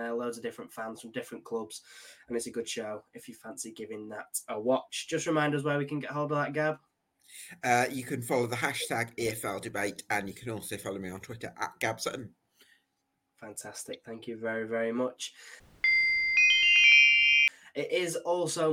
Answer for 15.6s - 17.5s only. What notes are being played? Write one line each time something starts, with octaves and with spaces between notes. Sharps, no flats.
C7
D#7
G7
F7
D#7
D7
D#7